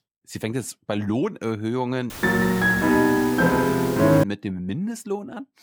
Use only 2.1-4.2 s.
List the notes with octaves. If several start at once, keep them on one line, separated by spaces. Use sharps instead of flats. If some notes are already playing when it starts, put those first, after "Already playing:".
A#2 F#3 A#3 A6
A#6
G#6
B2 G3 B3 D#4
C3 F3 G#3 B3 G6
G#2 D#3 G#3 C#4 E4